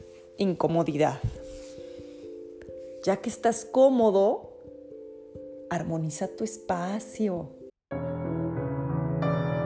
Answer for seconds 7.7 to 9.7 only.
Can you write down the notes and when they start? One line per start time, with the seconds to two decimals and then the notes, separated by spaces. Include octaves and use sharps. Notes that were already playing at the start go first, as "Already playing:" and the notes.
7.91 E1 C#5
8.25 E3
8.56 C#3 B4
8.89 E2
9.22 E1 D5